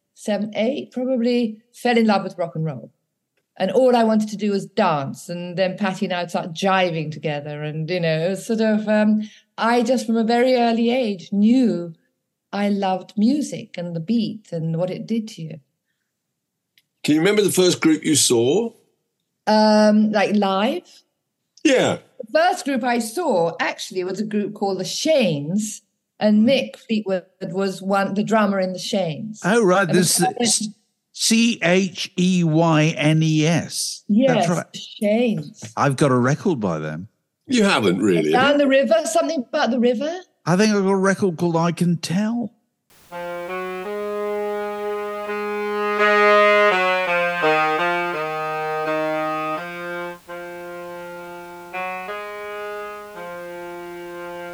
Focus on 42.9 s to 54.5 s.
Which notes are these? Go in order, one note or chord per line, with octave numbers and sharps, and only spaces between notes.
F3
F#3
G#3
G#3
G#3
F#3
F3
D#3
F3
D#3
D#3
F3
F3
F#3
G#3
F3